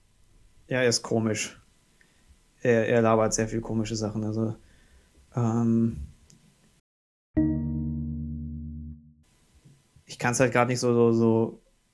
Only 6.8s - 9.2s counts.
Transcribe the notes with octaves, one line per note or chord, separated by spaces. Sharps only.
D#2 D3 A#3 D#4